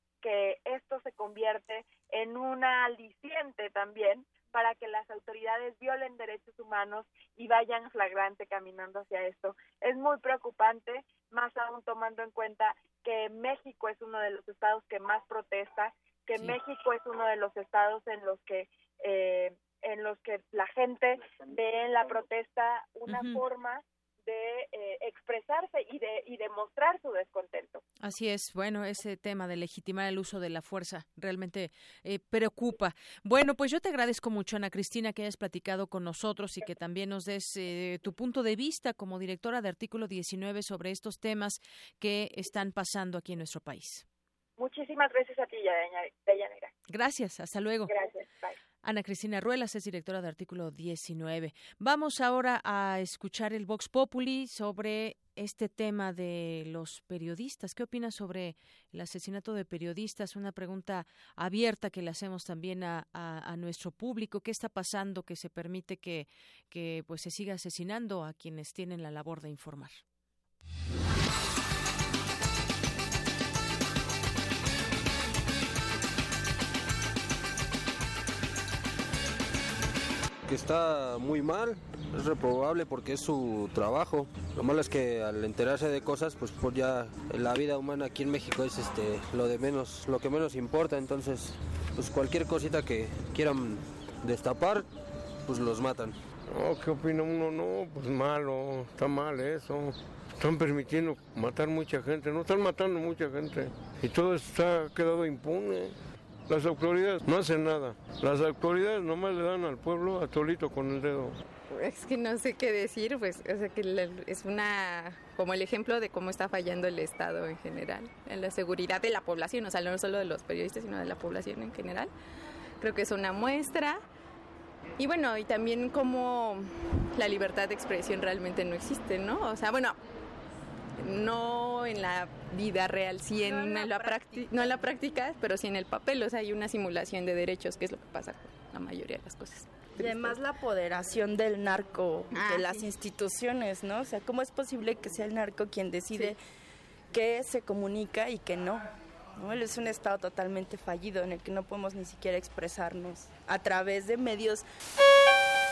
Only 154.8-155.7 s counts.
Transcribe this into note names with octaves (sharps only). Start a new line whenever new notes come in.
C#5
G5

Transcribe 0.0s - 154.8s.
que esto se convierte en una aliciente también para que las autoridades violen derechos humanos y vayan flagrante caminando hacia esto. Es muy preocupante, más aún tomando en cuenta que México es uno de los estados que más protesta, que sí. México es uno de los estados en los que eh, en los que la gente ve en la protesta una uh -huh. forma de eh, expresarse y de y demostrar su descontento. Así es, bueno, ese tema de legitimar el uso de la fuerza realmente eh, preocupa. Bueno, pues yo te agradezco mucho, Ana Cristina, que hayas platicado con nosotros y que también nos des eh, tu punto de vista como directora de Artículo 19 sobre estos temas que están pasando aquí en nuestro país. Muchísimas gracias a ti, Deyanira. Gracias, hasta luego. Gracias, bye. Ana Cristina Ruelas es directora de Artículo 19. Vamos ahora a escuchar el Vox Populi sobre este tema de los periodistas. ¿Qué opinas sobre el asesinato de periodistas? Una pregunta abierta que le hacemos también a, nuestro público. ¿Qué está pasando que se permite que, que pues se siga asesinando a quienes tienen la labor de informar? Que está muy mal, es reprobable porque es su trabajo. Lo malo es que al enterarse de cosas, pues, por ya la vida humana aquí en México es este lo de menos, lo que menos importa, entonces pues cualquier cosita que quieran destapar, pues los matan. Oh, ¿Qué opina uno? No, pues malo, está mal eso. Están permitiendo matar mucha gente, no están matando mucha gente. Y todo está quedado impune. Las autoridades no hacen nada. Las autoridades nomás le dan al pueblo a tolito con el dedo. Es que no sé qué decir, pues o sea que es una como el ejemplo de cómo está fallando el Estado en general, en la seguridad de la población, o sea, no solo de los periodistas, sino de la población en general. Creo que es una muestra. Y bueno, y también como la libertad de expresión realmente no existe, ¿no? O sea, bueno, no en la vida real, sí en, la, práctica, no en la práctica, pero sí en el papel, o sea, hay una simulación de derechos, que es lo que pasa con la mayoría de las cosas. Y además la apoderación del narco, de ah, las instituciones, ¿no? O sea, ¿cómo es posible que sea el narco quien decide qué se comunica y qué no? ¿no? Es un estado totalmente fallido en el que no podemos ni siquiera expresarnos a través de medios